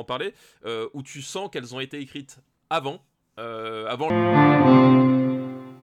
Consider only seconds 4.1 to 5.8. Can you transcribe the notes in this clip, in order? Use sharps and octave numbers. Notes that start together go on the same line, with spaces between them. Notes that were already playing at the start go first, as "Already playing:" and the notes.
Already playing: A2 F3
D3 D4
C3 C4